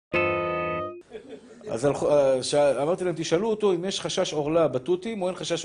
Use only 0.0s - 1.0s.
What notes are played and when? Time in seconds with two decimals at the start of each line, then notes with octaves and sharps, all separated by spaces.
0.14 E2 G2 B3 F4 A4 C5 D#5 D#7